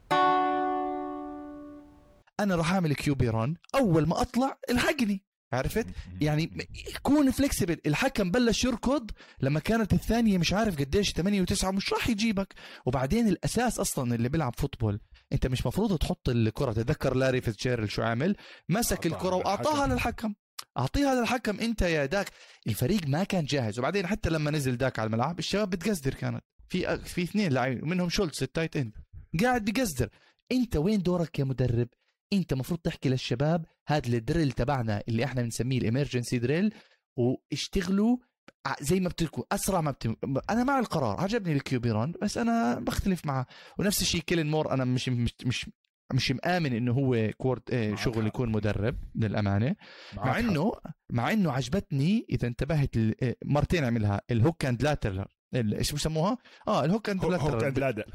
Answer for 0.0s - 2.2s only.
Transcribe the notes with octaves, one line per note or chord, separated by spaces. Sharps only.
D4 F#4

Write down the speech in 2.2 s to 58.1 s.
أنا راح أعمل QB run أول ما أطلع الحقني. عرفت؟ يعني كون flexible الحكم بلش يركض لما كانت الثانية مش عارف قديش 8 و9 مش راح يجيبك. وبعدين الأساس أصلا اللي بيلعب football أنت مش مفروض تحط الكرة تذكر لاري فيتشيرل شو عمل مسك الكرة وأعطاها للحكم. أعطيها للحكم أنت يا داك. الفريق ما كان جاهز. وبعدين حتى لما نزل داك على الملعب الشباب بتقزدر كانت. في في اثنين لاعبين ومنهم شولتس ال tight end قاعد بقزدر أنت وين دورك يا مدرب؟ أنت المفروض تحكي للشباب هذا ال drill تبعنا اللي إحنا بنسميه ال emergency drill واشتغلوا زي ما بتركوا أسرع ما بتم... أنا مع القرار عجبني ال QB run بس أنا بختلف معه. ونفس الشيء كيلين مور أنا مش مش مش مش مآمن إنه هو كورت إيه شغل يكون مدرب للأمانة. مع إنه مع إنه عجبتني إذا انتبهت إيه، مرتين عملها. ال hook and ladder. إيش بسموها؟ آه ال hook and ladder. hook and ladder.